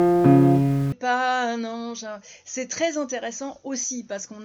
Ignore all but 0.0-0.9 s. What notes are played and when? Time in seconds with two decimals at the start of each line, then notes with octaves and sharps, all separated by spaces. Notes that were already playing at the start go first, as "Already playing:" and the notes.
Already playing: F3
0.24 C#3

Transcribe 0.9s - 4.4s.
pas un ange. Hein. C'est très intéressant aussi parce qu'on